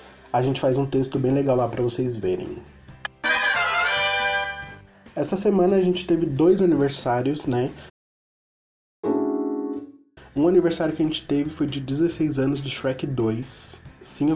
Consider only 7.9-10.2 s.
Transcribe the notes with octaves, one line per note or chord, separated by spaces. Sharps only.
A3 C#4 D4 E4 F#4 G#4